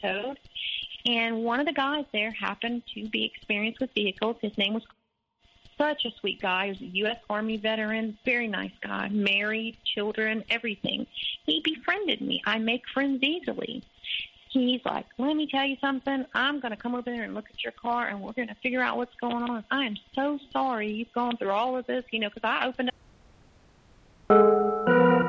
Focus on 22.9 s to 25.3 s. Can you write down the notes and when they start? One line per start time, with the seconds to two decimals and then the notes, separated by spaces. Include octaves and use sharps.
24.30 G#3 A4 F#5 E6
24.87 F3 B3 A#4 B4 F#6